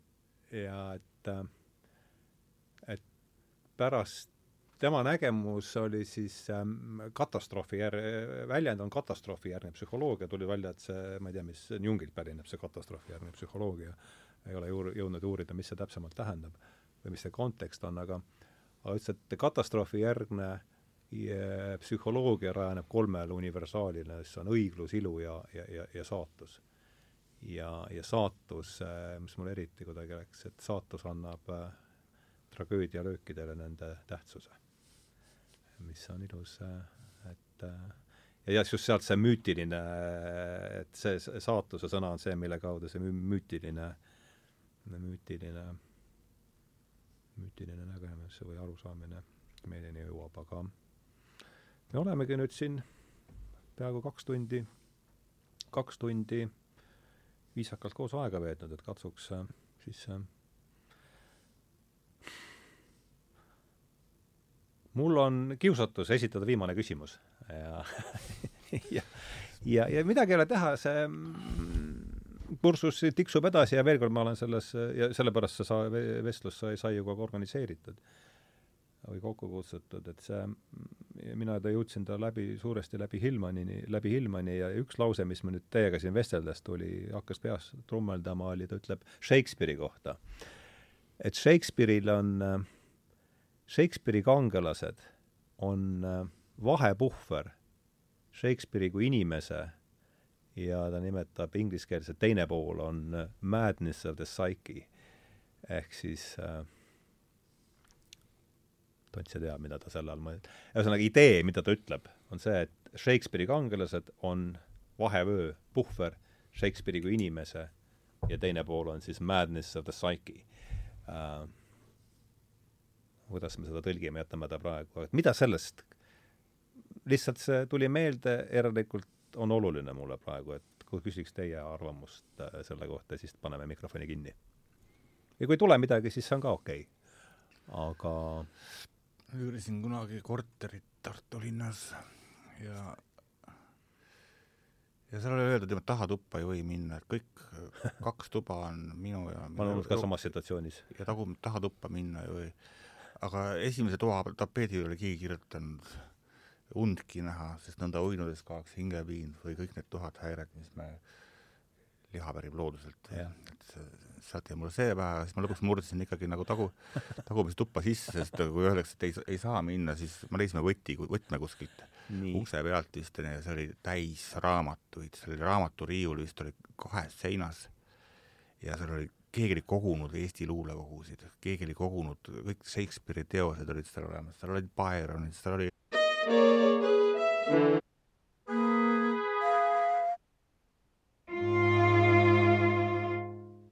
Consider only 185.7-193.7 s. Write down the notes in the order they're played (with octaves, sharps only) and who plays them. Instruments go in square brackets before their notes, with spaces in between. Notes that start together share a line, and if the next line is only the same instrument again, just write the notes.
[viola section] D#5
A#3 G#4 C#5 D5
G#4 B4
E5
D3 E3
[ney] A#3 [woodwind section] G#4 B4
[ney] F5
[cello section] G#2 F4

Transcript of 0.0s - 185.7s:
ja et, et pärast tema nägemus oli siis ähm, katastroofi jär-, väljend on katastroofijärgne psühholoogia, tuli välja, et see, ma ei tea, mis Jungilt pärineb, see katastroofijärgne psühholoogia, ei ole juur-, jõudnud uurida, mis see täpsemalt tähendab või mis see kontekst on, aga aga ütles, et katastroofijärgne psühholoogia rajaneb kolmele universaalile, mis on õiglus, ilu ja, ja, ja, ja saatus. ja, ja saatus, äh, mis mulle eriti kuidagi läks, et saatus annab äh, tragöödialöökidele nende tähtsuse mis on ilus, et ja jah, just sealt see müütiline, et see saatuse sõna on see, mille kaudu see müütiline, müütiline, müütiline nägemus või arusaamine meieni jõuab, aga me olemegi nüüd siin peaaegu kaks tundi, kaks tundi viisakalt koos aega veetnud, et katsuks siis mul on kiusatus esitada viimane küsimus ja ja, ja, ja midagi ei ole teha, see mm, kursus tiksub edasi ja veel kord, ma olen selles ja sellepärast see sa-, vestlus sai, sai ju ka organiseeritud või kokku kutsutud, et see, mm, mina ta jõudsin ta läbi, suuresti läbi Hillmanini, läbi Hillmani ja üks lause, mis me nüüd teiega siin vesteldes tuli, hakkas peas trummeldama, oli, ta ütleb Shakespeare'i kohta. et Shakespeare'il on äh, Shakespeare'i kangelased on äh, vahepuhver Shakespeare'i kui inimese ja ta nimetab ingliskeelse, teine pool on Madness of the Psyche ehk siis äh, Tonts ei tea, mida ta selle all mõtleb. ühesõnaga, idee, mida ta ütleb, on see, et Shakespeare'i kangelased on vahevöö, puhver Shakespeare'i kui inimese ja teine pool on siis Madness of the Psyche äh,. Kuidas me seda tõlgime, jätame ta praegu, et mida sellest, lihtsalt see tuli meelde, järelikult on oluline mulle praegu, et kui küsiks teie arvamust äh, selle kohta, siis paneme mikrofoni kinni. ja kui ei tule midagi, siis see on ka okei okay.. aga üürisin kunagi korterit Tartu linnas ja ja seal oli öeldud, et tahatuppa ei või minna, et kõik kaks tuba on minu ja ma olen olnud ka samas situatsioonis. ja tagum-, tahatuppa minna ei või. Aga esimese toa tapeedile oli keegi kirjutanud undki näha, sest nõnda uinudes kaoks hingepiin või kõik need tuhat häiret, mis me liha pärib looduselt. et sealt jäi mulle see pähe, siis ma lõpuks murdsin ikkagi nagu tagu, tagumist tuppa sisse, sest kui öeldakse, et ei, ei saa minna, siis me leidsime võti, võtme kuskilt Nii. ukse pealt vist ja see oli täis raamatuid, seal oli raamaturiiul vist oli kahes seinas ja seal oli, keegi oli kogunud Eesti luulekogusid, keegi oli kogunud, kõik Shakespeare'i teosed olid seal olemas, seal olid Byronid, seal oli